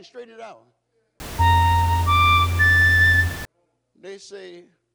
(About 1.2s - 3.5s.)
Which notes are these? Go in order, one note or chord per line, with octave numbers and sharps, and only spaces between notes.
F2 A#5
D6
A6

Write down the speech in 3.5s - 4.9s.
They say,